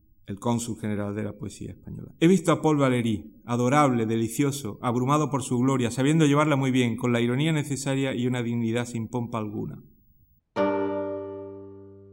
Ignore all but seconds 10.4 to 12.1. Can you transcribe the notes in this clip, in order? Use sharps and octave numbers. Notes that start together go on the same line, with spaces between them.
G2 D4 A#4